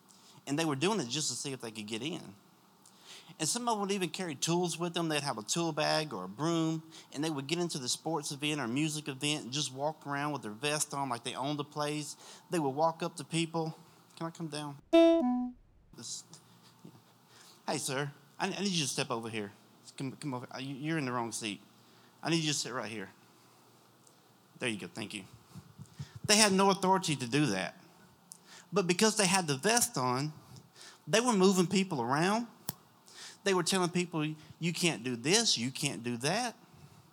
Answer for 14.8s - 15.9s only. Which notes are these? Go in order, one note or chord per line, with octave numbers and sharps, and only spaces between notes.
E4
B3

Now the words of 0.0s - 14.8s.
And they were doing it just to see if they could get in. And some of them would even carry tools with them. They'd have a tool bag or a broom, and they would get into the sports event or music event and just walk around with their vest on like they owned the place. They would walk up to people. Can I come down?